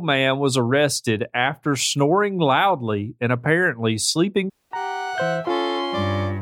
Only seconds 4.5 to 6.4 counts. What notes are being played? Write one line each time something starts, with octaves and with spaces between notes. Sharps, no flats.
G4 F#5 A#5
E3 C5 E5 G6
C#4 F4 A4 C6
G2 D5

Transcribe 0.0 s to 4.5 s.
man was arrested after snoring loudly and apparently sleeping